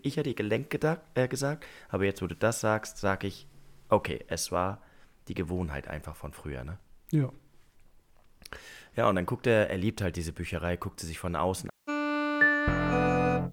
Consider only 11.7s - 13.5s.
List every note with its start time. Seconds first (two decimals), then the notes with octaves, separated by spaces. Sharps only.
11.88 D4
12.41 A6
12.67 F1 F2
12.91 B3 D#6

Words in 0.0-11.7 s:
Ich hätte Gelenk gedacht, äh, gesagt, aber jetzt, wo du das sagst, sage ich, okay, es war die Gewohnheit einfach von früher, ne? Ja. Ja, und dann guckt er, er liebt halt diese Bücherei, guckt sie sich von außen